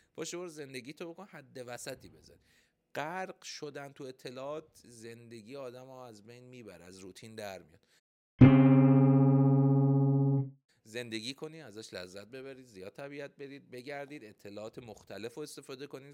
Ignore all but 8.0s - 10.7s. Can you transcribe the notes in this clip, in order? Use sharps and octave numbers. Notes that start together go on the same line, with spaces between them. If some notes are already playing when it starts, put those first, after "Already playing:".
C#3 C4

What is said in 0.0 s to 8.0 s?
باشه برو زندگی تو بکن حد وسطی بزن غرق شدن تو اطلاعات زندگی آدم ها از بین می‌بره از روتین در میاد.